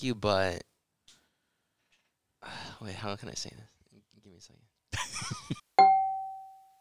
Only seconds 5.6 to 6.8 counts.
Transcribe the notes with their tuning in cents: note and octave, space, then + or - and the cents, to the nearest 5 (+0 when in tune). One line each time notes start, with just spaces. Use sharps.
G5 -30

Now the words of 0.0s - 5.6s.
you, but wait, how can I say this? Give me a second.